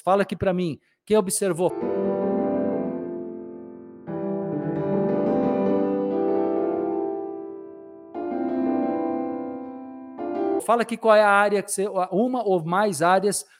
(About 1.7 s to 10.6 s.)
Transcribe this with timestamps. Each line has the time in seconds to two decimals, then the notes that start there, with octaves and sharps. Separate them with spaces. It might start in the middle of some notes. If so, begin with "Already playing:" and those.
Already playing: E4 F4 G4 A4
1.81 G3 B3
2.03 G3 B3
2.22 A3 C4
2.38 B3 D4
2.54 A3 C4
2.71 F3 A3
4.07 E3 G3
4.42 E3
4.52 D3
4.62 E3
4.76 E3 G3
4.92 F3 A3
5.09 B3 D4
5.26 A3 C4
5.43 G3 B3
5.66 B3 D4
6.11 E4 G4
6.28 A4
6.34 E4 G4
6.56 F4 A4
6.78 E4 G4
8.14 D4 F4
8.31 C4 E4
8.48 C4 E4
8.66 B3 D4
8.83 C4 E4
10.18 D4 F4
10.35 E4 G4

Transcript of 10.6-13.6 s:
Fala aqui qual é a área, que você, uma ou mais áreas